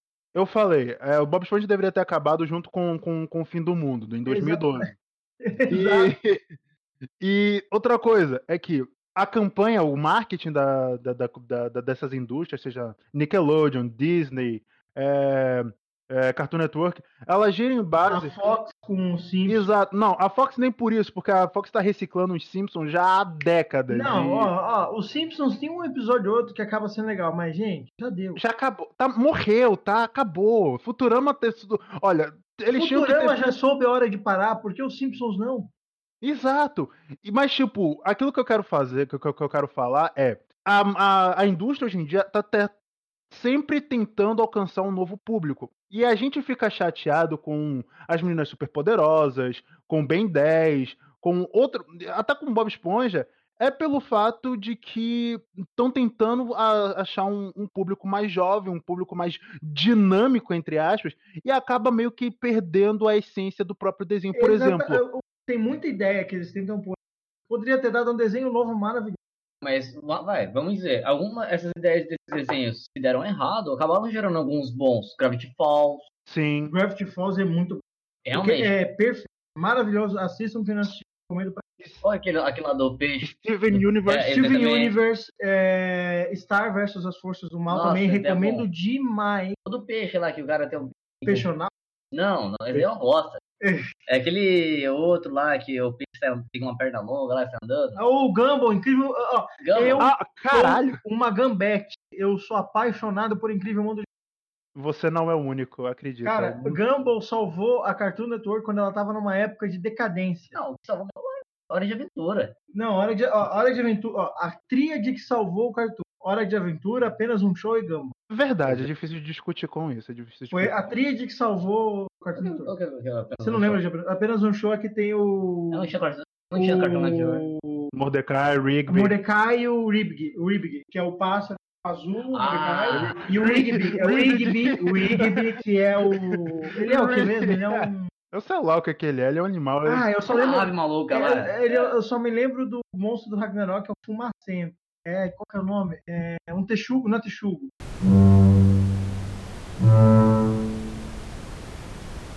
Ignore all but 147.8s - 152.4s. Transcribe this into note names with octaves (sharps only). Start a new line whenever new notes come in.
G2
A2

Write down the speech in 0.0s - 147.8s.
eu falei, é, o Bob Esponja deveria ter acabado junto com, com, com o fim do mundo, em 2012. Exato. E, e outra coisa é que a campanha, o marketing da, da- da- da- dessas indústrias, seja Nickelodeon, Disney, é, é, Cartoon Network, ela gira em A base. Fox com o Simpsons. Exato. Não, a Fox nem por isso, porque a Fox tá reciclando os Simpsons já há décadas. Não, ó, ó, os Simpsons tem um episódio ou outro que acaba sendo legal, mas, gente, já deu. Já acabou. Tá, morreu, tá? Acabou. Futurama. Olha, eles Futurama ter... já soube a hora de parar, porque os Simpsons não. Exato. E, mas, tipo, aquilo que eu quero fazer, que, eu- que eu quero falar é. A, a, a indústria hoje em dia tá te- sempre tentando alcançar um novo público. E a gente fica chateado com as meninas superpoderosas, com Ben 10, com outro. Até com Bob Esponja. É pelo fato de que estão tentando a- achar um, um público mais jovem, um público mais dinâmico, entre aspas, e acaba meio que perdendo a essência do próprio desenho. Por Exata- exemplo. eu- Tem muita ideia que eles tentam pôr. Poderia ter dado um desenho novo maravilhoso. Mas, va- vai, vamos dizer, algumas essas ideias desses desenhos se deram errado, acabaram gerando alguns bons. Gravity Falls, Sim. Gravity Falls é muito realmente. Porque É perfeito. Maravilhoso. Assistam não assistiu. Recomendo pra Olha aquele, aquele lá do peixe. Steven Universe. É, Steven também. Universe, é, Star versus as Forças do Mal Nossa, também é recomendo bom. demais. O do peixe lá, que o cara tem um. Peixonal. Não, não, esse é uma bosta. É aquele outro lá que o sai- tem uma perna longa lá, sai andando. O Gumball, incrível. ó, Gama. eu- Ah, caralho! Uma Gambete. Eu sou apaixonado por Incrível Mundo de Você não é o único, eu acredito. Cara, É um- Gumball salvou a Cartoon Network quando ela tava numa época de decadência. Não, vamos Hora de aventura. Não, Hora de, ó, Hora de Aventura. Ó, a tríade que salvou o Cartoon. Hora de Aventura, apenas um show e Gumball. Verdade, é difícil de discutir com isso. É difícil de Foi a tríade que salvou o Cartoon Network. Qual que é- é apenas Você não lembra de apenas um show é que tem o. Não tinha cartão, não tinha cartão o Mordecai, o Rigby. Mordecai e o Ribg, o Ribg, que é o pássaro azul, Ah. Mordecai, e o Rigby, é o Rigby, o Rigby, que é o. Ele é o que mesmo? Ele é um. Eu sei lá o que, que ele é, ele é um animal. ele- Ah, eu só lembro. ave maluca lá. É, ele- eu só me lembro do monstro do Ragnarok, que é o Fumacento. É, qual que é o nome? É um texugo, não é texugo.